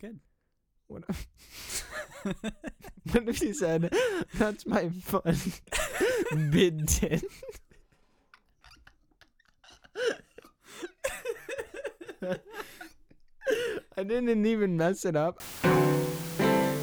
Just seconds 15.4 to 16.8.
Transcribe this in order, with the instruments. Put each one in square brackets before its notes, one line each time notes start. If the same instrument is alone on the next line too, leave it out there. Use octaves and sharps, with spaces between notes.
[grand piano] D3 F#3 C4 F#4 C5 [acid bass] E3
[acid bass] D3 [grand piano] G3 C4 E4 A4
[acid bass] E3
D3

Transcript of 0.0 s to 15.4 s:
good. What? what if you said, "That's my fun bidtit"? I didn't even mess it up.